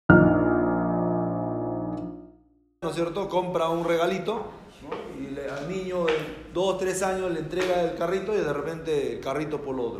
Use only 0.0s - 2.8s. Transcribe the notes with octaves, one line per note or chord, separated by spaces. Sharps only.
A#1 D#4 F6